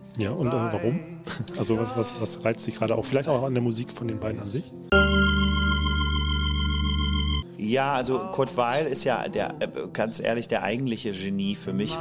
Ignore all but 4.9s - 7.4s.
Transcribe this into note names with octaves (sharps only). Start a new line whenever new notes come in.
D2 G3 C6 F6